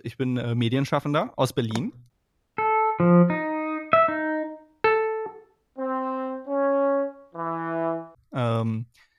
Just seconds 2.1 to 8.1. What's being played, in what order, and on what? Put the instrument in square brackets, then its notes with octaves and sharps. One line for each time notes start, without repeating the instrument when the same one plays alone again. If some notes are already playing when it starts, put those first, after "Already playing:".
[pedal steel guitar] A4
F3
D#4
E5
D#4
[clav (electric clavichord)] A4
[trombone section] C4
C#4
E3